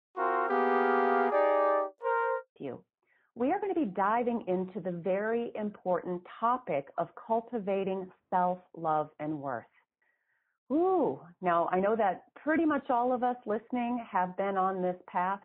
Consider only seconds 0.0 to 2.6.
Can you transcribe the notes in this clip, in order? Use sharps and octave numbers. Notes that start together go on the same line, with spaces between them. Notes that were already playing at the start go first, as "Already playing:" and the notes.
C4 F4 F#4 A#4 C6
A#3 B3 G4 G#4 F5
D#4 G4 G#4 D5
A#4 C5